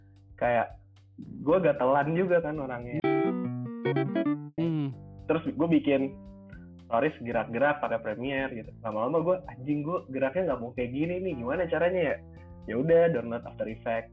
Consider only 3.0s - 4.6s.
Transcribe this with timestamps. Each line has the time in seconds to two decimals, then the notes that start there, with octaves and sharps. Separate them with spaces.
3.04 D3 E4 G4
3.24 F#3 B3
3.44 B2
3.66 A#3
3.85 C#3 F#4 A#4
3.96 E4 G4
4.06 G3 A#3
4.15 C#4 E4
4.26 D3 D4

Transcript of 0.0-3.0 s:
Kayak gue gatelan juga kan orangnya.